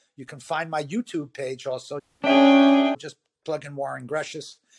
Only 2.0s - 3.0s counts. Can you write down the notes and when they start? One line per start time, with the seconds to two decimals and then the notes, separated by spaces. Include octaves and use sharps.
2.24 C#4 D4 G#4 E5 G5